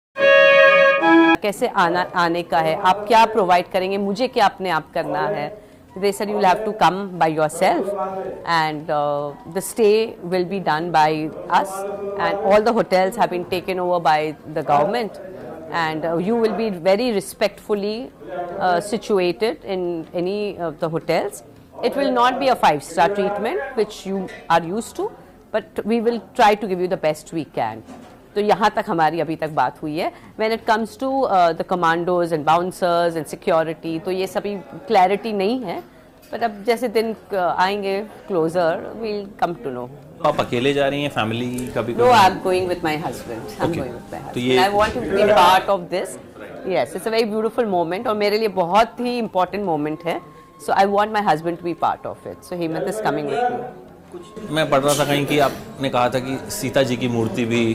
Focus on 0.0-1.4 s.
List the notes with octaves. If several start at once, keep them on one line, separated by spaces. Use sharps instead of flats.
C#5 D#5
E4 G#5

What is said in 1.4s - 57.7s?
कैसे आना, आने का है? आप क्या प्रोवाइड करेंगे? मुझे क्या अपने आप करना है? They sir you have to come by your and the stay will be done by us and all the hotels have been taken over by the government and you will be very respectfully situated in any of the hotels it will not be a five star treatment which you are used to but we will try to give you the best we can तो यहाँ तक हमारी अभी तक बात हुई है when it comes to the commandos and bouncers and security तो ये सभी क्लैरिटी नहीं है बट अब जैसे दिन uh, आएँगे closer will come to know आप अकेले जा रही हैं फैमिली कभी No, I'm going with my husband. I'm Okay. going with my तो husband. ये- I want him to be part of this. Yes, it's a very beautiful moment और मेरे लिए बहुत ही important moment है. So I want my husband to be part of it. So Hemant is coming with me. मैं पढ़ रहा था कहीं कि आपने कहा था कि सीता जी की मूर्ति भी